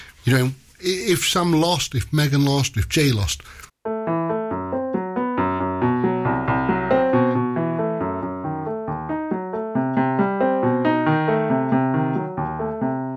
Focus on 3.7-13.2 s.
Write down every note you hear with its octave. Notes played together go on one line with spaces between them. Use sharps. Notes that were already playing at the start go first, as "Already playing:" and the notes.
A3
E3
A3
F#2
C4
F#3
B3
F#2
F#2
B2
F#3
C2
C2
F#3
C4
B2
B2
E3
A3
F#2
F#2
D#3
A3
D#2
D#4
F#3
A3
C3
C3
G3
C4
B2
D#4
D#3
A3
C3
C3
D#3
F#3
D#2
A3
C3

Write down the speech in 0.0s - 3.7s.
you know, if Sam lost, if Megan lost, if Jay lost,